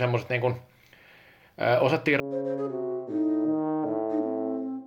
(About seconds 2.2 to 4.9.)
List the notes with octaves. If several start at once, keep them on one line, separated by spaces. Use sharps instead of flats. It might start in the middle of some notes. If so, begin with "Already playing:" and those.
Already playing: C#3
C5
C5
G#4
C3 F#4
A2 D#4
D#3
A2 D#4
D#4
C4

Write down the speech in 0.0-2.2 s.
semmoiset niin kuin, osattiin